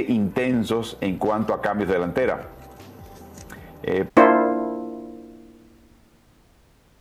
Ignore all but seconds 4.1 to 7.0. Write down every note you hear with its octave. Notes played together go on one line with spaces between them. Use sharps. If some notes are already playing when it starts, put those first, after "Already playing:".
A#3 D4 E4 F4 C5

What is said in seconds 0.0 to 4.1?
intensos en cuanto a cambios de delantera. Eh,